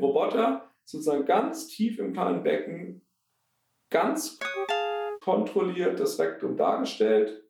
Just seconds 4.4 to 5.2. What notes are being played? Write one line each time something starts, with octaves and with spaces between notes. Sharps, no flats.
C#5 D#6 F#6
G4
G#4 F5 A5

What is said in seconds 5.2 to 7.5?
kontrolliert das Rektum dargestellt,